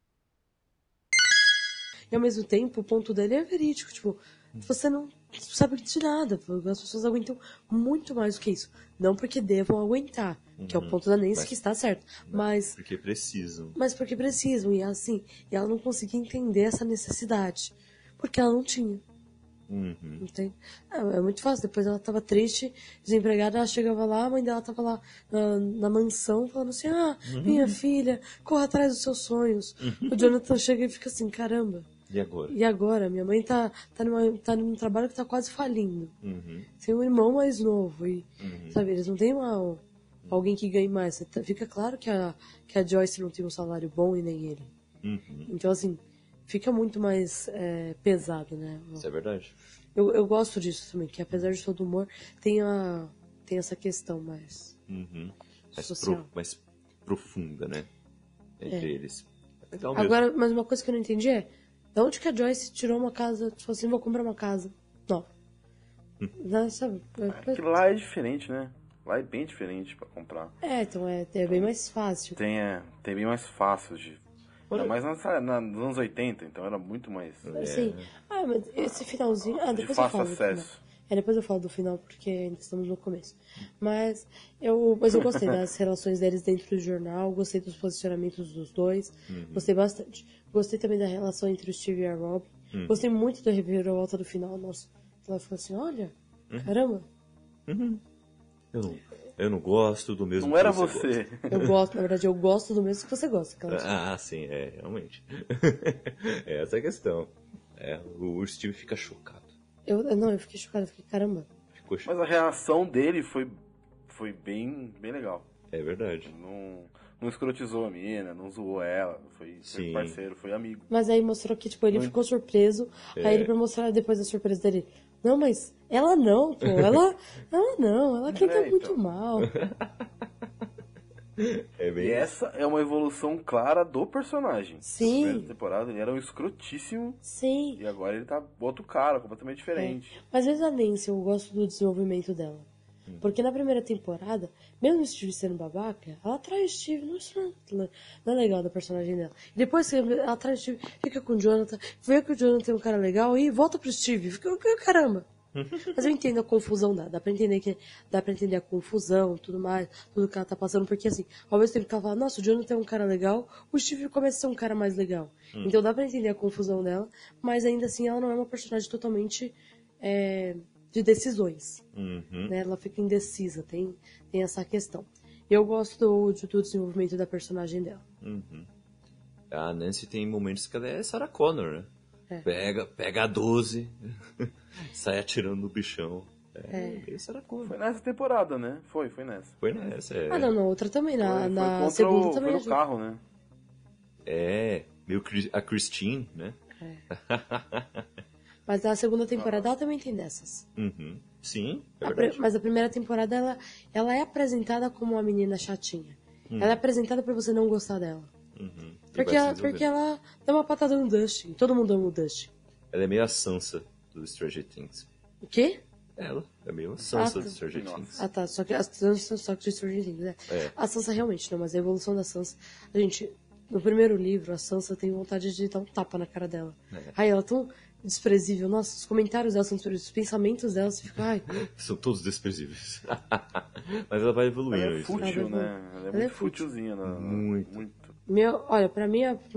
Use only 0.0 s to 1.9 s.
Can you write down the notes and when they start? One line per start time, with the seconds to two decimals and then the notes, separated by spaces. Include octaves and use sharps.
1.13 C7
1.19 F#6
1.25 B6
1.31 G#6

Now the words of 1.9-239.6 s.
E ao mesmo tempo, o ponto dele é verídico, tipo, você não sabe de nada, as pessoas aguentam muito mais do que isso. Não porque devam aguentar, que é o ponto da Nancy Mas- que está certo, mas Porque precisam. mas porque precisam, e assim, e ela não conseguia entender essa necessidade, porque ela não tinha. Uhum. Entende? É, é muito fácil. Depois ela tava triste, desempregada, ela chegava lá, a mãe dela tava lá na, na mansão, falando assim: Ah, minha filha, corra atrás dos seus sonhos. O Jonathan chega e fica assim: Caramba, E agora? e agora? Minha mãe tá, tá, numa, tá num trabalho que tá quase falindo. Uhum. Tem um irmão mais novo, e, Uhum. sabe, eles não têm uma, alguém que ganhe mais. Tá- Fica claro que a, que a Joyce não tem um salário bom e nem ele. Uhum. Então, assim, fica muito mais é, pesado, né? Isso é verdade. Eu, eu gosto disso também, que apesar de todo humor, tem, a, tem essa questão mais. Uhum. Mais, Social. pro- mais profunda, né? Entre eles. É legal mesmo. Agora, mas uma coisa que eu não entendi é, da onde que a Joyce tirou uma casa, tipo assim, vou comprar uma casa nova? Né, sabe? É que lá é diferente, né? Lá é bem diferente pra comprar. É, então é, é bem mais fácil. Tem, é, tem bem mais fácil de. Ainda mais nas, na- nos anos 80, então era muito mais. Assim, ah, mas esse finalzinho. Ah, De depois eu fácil falo do final. acesso. É, depois eu falo do final, porque ainda estamos no começo. Mas eu, mas eu gostei das relações deles dentro do jornal, gostei dos posicionamentos dos dois, gostei bastante. Gostei também da relação entre o Steve e a Rob. Gostei muito da reviravolta do final, nossa. Ela falou assim, olha, caramba, Eu, não, eu não gosto do mesmo Não que era você. você. gosta. eu gosto, na verdade, eu gosto do mesmo que você gosta. Aquela... Ah, sim, é, realmente. É Essa é a questão. É, o Steve fica chocado. Eu, não, eu fiquei chocada, eu fiquei, caramba. Ficou chocado. Mas a reação dele foi, foi bem, bem legal. É verdade. Não, não escrotizou a menina, não zoou ela, foi, foi parceiro, foi amigo. Mas aí mostrou que, tipo, ele ficou surpreso. É. Aí ele, pra mostrar depois da surpresa dele, não, mas ela não, pô, ela, ela não, ela canta É, muito então. mal. É E bem essa é uma evolução clara do personagem. Sim. Na primeira temporada ele era um escrotíssimo Sim. e agora ele tá outro cara, completamente diferente. Mas às vezes a Nancy, eu gosto do desenvolvimento dela. Porque na primeira temporada, mesmo o Steve sendo babaca, ela trai o Steve, não, não é- legal da personagem dela. E depois que ela o Steve, fica com o Jonathan, vê que o Jonathan é um cara legal e volta pro Steve, fica, caramba. Mas eu entendo a confusão dela, dá pra entender que dá pra entender a confusão, tudo mais, tudo que ela tá passando, porque assim, ao mesmo tempo que ela fala, nossa, o Jonathan é um cara legal, o Steve começa a ser um cara mais legal. Então dá pra entender a confusão dela, mas ainda assim ela não é uma personagem totalmente é, de decisões Uhum. né? Ela fica indecisa, tem, tem essa questão. E eu gosto do, do desenvolvimento da personagem dela. Uhum. A Nancy tem momentos que ela é Sarah Connor, né? É. Pega, pega a 12, sai atirando no bichão. É, Sarah Connor. Foi nessa temporada, né? Foi, foi nessa. Foi nessa, é. Ah, não, na outra também, na, Foi, foi na contra segunda o, também. Foi no carro, né? É, meio a Christine, né? Mas na segunda temporada ela também tem dessas. Uhum. Sim, é A mas a primeira temporada ela, ela é apresentada como uma menina chatinha. Ela é apresentada pra você não gostar dela. Uhum. Porque ela, porque ela dá uma patada no Dustin. Todo mundo ama o Dustin. Ela é meio a Sansa do Stranger Things. O quê? Ela é meio a Sansa Ah, do tá. Stranger. Things. Ah, tá. Só que a Sansa, só que de Stranger Things, né? É. A Sansa realmente, não, mas a evolução da Sansa. A gente, no primeiro livro, a Sansa tem vontade de dar um tapa na cara dela. É. Ai, ela tão desprezível. Nossa, os comentários dela são desprezíveis. Os pensamentos dela, você fica, ai. São todos desprezíveis. Mas ela vai evoluindo. Ela é isso. fútil, Ela é né? Ela é Ela é muito fútil. fútilzinha. né? Muito. muito. Meu, olha, pra mim, a,